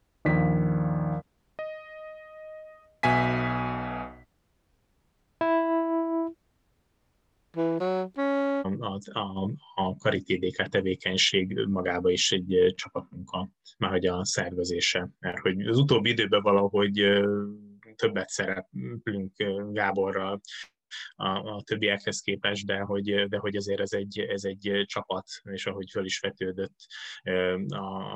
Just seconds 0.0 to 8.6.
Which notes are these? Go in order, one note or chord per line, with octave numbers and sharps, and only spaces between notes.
A#1 D#2 B6
D#5
B1 B2 E5 G#5 B6
E4
E3
F#3
C#4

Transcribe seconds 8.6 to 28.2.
a, a, a karitédék tevékenység magába is egy csapatmunka, már hogy a szervezése. Mert hogy az utóbbi időben valahogy többet szereplünk Gáborral, a, a többiekhez képest, de hogy, de hogy azért ez egy, ez egy csapat, és ahogy föl is vetődött a,